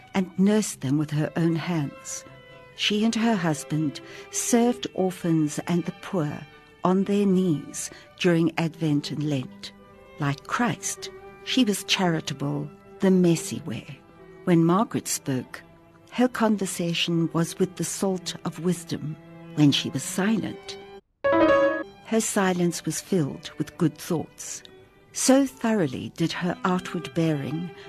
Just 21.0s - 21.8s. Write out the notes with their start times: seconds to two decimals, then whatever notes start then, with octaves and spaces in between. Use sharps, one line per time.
21.24 C#5
21.32 E4
21.40 D#4
21.48 C#5